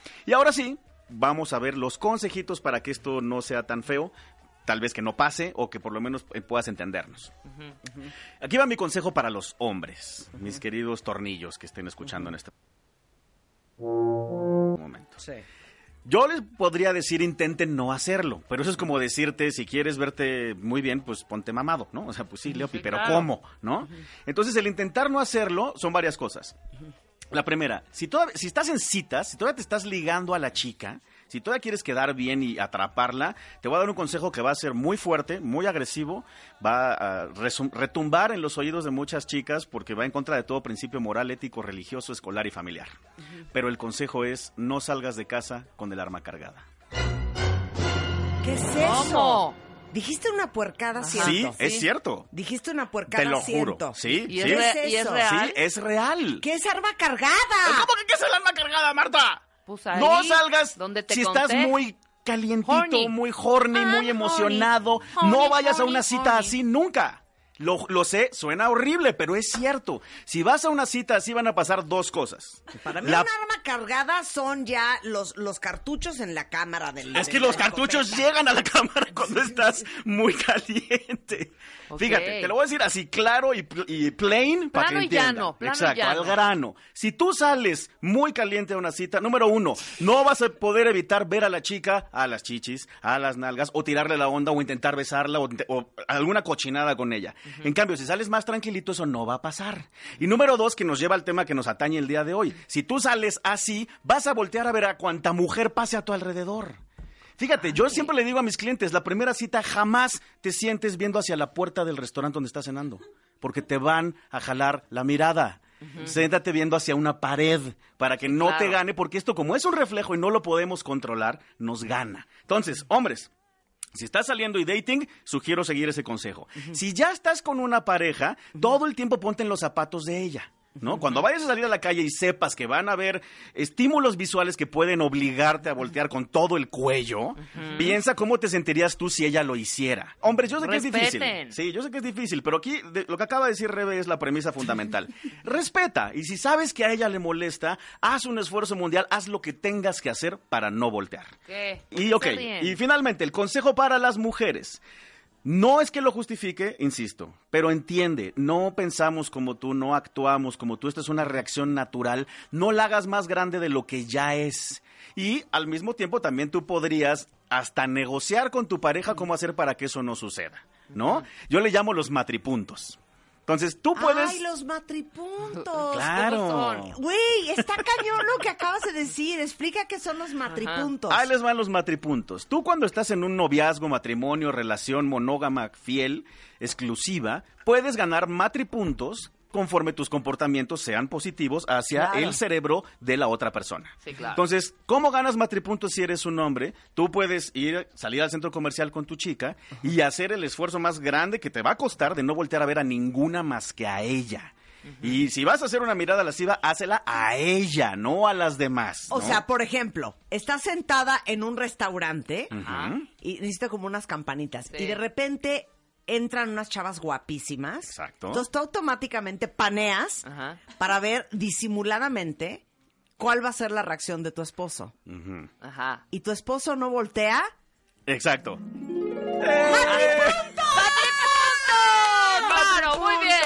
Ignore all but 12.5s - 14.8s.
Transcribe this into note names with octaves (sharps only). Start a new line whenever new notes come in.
A#2
F3